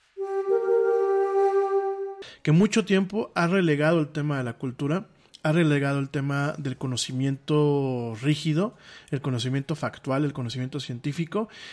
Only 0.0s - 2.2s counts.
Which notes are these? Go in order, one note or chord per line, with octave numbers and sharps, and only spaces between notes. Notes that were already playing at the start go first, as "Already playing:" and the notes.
G4
A#4
G4
A#4
G4